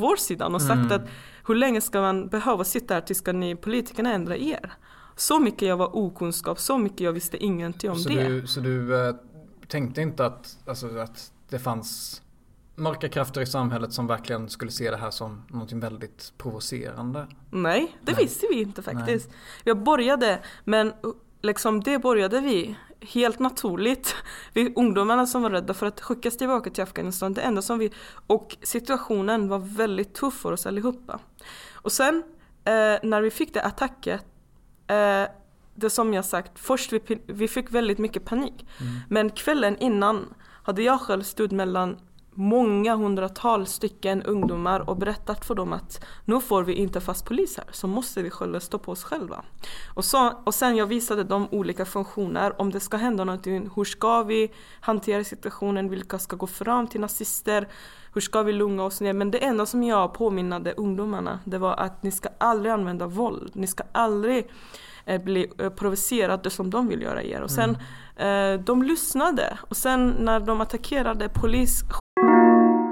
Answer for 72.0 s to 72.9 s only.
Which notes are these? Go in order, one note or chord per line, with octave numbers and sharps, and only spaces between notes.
F#4
A#3
D#4
F4